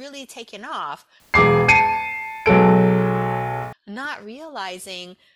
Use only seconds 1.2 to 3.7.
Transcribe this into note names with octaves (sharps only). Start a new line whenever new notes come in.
E1 G#4 D6 C7
A5 C7 C#7 D#7
B1 F#3 G#3 A4 D7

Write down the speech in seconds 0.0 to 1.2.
really taking off.